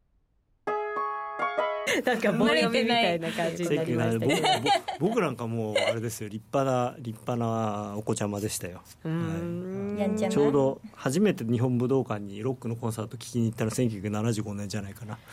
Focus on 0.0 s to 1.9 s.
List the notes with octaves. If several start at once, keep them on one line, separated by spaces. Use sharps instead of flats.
G#4 E5
C#6
F5 C#6
D#5 E5 B5